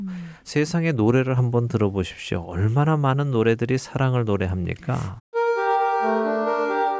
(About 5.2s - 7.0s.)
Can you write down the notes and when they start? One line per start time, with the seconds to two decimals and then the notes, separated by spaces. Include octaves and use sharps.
5.35 A#4
5.57 G4
5.79 A#4
6.02 A3
6.24 D4
6.46 A#4
6.69 G4